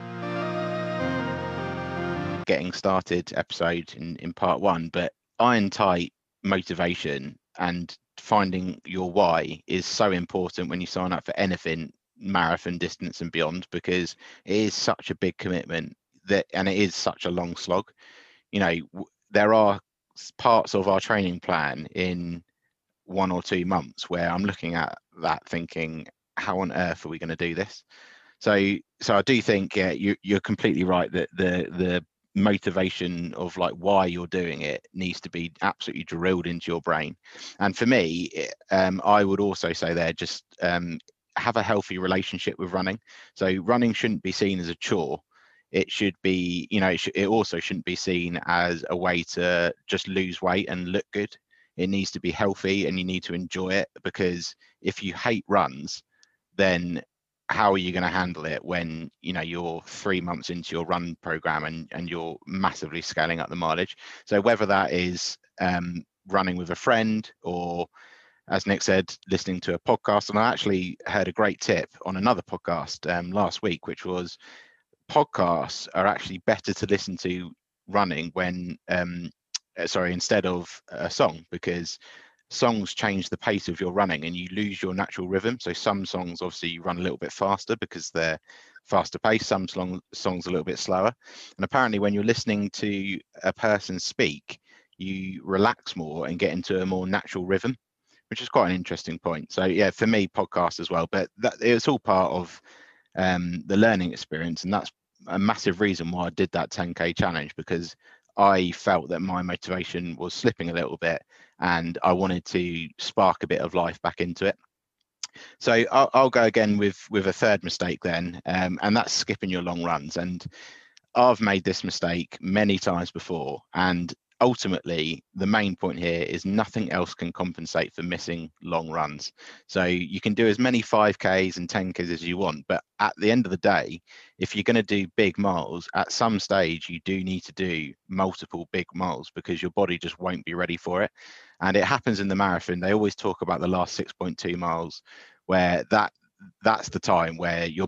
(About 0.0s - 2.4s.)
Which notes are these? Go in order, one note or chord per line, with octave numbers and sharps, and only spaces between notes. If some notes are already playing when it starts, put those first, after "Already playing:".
Already playing: A#2 F3
D4 D5
F5
D#4 D#5
F2 C3 D#3 C4 C5
A#3 A#4
A#3 A#4
G3 G4
G3 G4
F3 F4
G2 D3 F3 D4